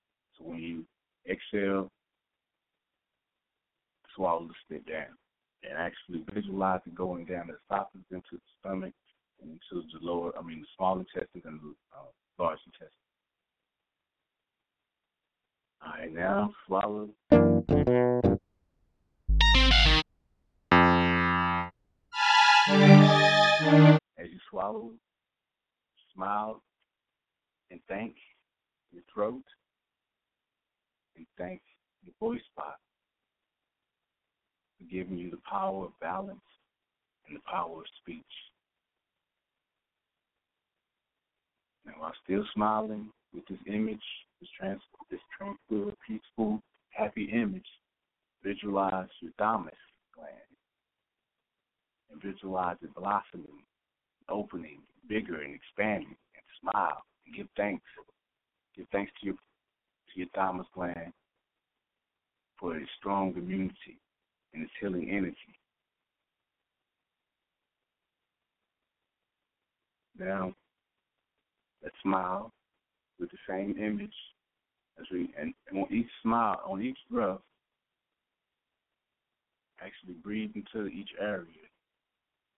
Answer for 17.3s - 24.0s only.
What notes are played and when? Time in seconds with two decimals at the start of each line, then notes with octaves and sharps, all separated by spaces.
17.32 F#2 E3 A#3 D4
17.69 F#1 F2 D3
17.87 B2
18.24 F1 G2 A#2
19.29 G#1
19.41 A#5
19.55 C4
19.71 F5 F#5
19.86 D#3
20.71 F2
22.11 G#5 A5 B5 F6
22.66 D3 G3 G4 D6
22.96 D#5 G#5 A6
23.58 D#3 D4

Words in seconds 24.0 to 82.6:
As you swallow, smile and thank your throat and thank your voice box for giving you the power of balance and the power of speech. Now, while still smiling with this image, this, trans- this tranquil, peaceful, happy image, visualize your thymus gland and visualize it blossoming, opening, bigger and expanding, and smile and give thanks. Give thanks to your to your thymus gland for its strong immunity and its healing energy. Now, let's smile with the same image as we, and, and on each smile, on each breath, actually breathe into each area